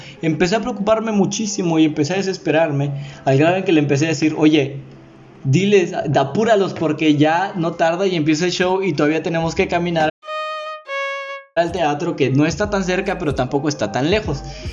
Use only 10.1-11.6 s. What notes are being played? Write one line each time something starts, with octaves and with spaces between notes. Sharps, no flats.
D#5
C#5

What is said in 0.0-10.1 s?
empecé a preocuparme muchísimo y empecé a desesperarme, al grado en que le empecé a decir, oye, diles, apúralos porque ya no tarda y empieza el show y todavía tenemos que caminar